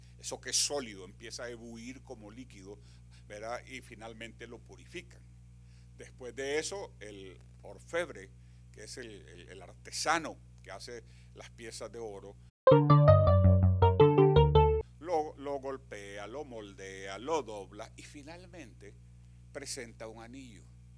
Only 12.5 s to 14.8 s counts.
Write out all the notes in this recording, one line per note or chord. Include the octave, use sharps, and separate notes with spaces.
C5
D3 A#4
D3 D5
G2 D#5
F#2 D5
F#2
F#2
F#2 A#4
D3 A4
D3 G4
D2 A#4
D2 A4